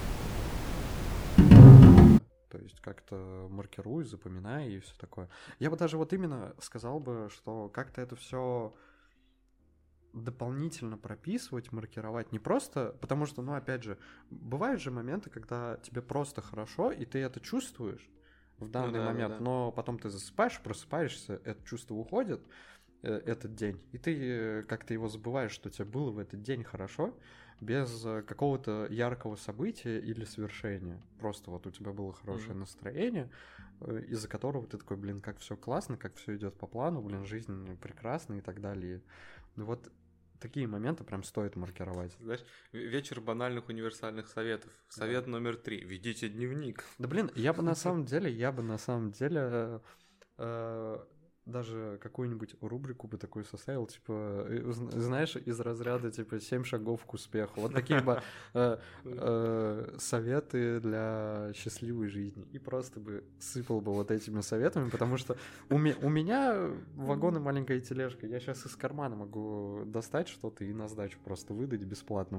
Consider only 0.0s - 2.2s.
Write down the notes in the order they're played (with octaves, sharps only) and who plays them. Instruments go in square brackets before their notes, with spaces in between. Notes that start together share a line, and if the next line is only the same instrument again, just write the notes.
[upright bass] D2
A1 C3
F2 C4
D2